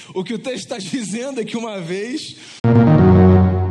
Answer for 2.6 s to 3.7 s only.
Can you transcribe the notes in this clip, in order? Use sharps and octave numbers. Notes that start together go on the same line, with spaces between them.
A#2
A#2
D#3
F#2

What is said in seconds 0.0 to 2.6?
O que o texto está dizendo é que uma vez